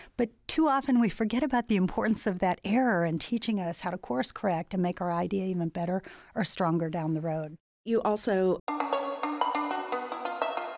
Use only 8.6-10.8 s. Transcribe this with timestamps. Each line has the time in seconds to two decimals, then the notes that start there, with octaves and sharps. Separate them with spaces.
8.68 D4
8.80 C#4
8.93 C#5
9.23 D4
9.41 B5
9.55 D4
9.71 F#4
9.92 B3
10.12 E4
10.25 F4
10.42 E5
10.57 F4